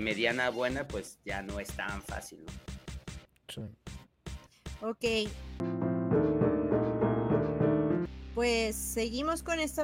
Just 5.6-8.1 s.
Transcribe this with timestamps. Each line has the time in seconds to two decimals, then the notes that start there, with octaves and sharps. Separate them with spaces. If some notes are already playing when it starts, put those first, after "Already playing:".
Already playing: A2 F3 C4
5.81 A2 F3 C4
6.11 D#2 D#3 A3 D4 A4
6.41 D#2 D#3 A3 D4 A4
6.71 C2 A#2 A3 D#4
7.01 C2 A#2 A3 D#4
7.30 D#2 D#3 A3 D4
7.60 D#2 D#3 A3 D4
7.90 F3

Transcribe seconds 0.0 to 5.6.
mediana buena, pues ya no es tan fácil, ¿no? Sí. Ok,